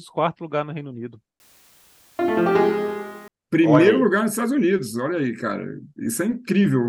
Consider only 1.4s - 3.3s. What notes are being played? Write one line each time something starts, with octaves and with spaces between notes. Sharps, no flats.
F4
A3
F3
G4
G#3